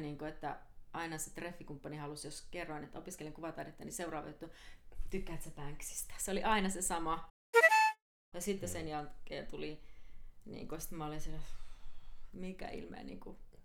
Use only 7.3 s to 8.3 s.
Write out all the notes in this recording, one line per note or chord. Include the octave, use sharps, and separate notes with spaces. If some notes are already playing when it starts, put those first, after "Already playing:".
A#4
E5
A5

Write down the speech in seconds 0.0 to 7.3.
niin kuin, että aina se treffikumppani halusi, jos kerroin, että opiskelin kuvataidetta, niin seuraava juttu, tykkäät sä Banksista? Se oli aina se sama.